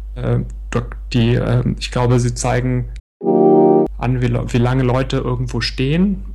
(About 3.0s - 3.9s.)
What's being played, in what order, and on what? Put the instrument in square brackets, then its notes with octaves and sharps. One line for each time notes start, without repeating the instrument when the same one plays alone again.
[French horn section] D#3 F#3 A#3 D#4 F4 G4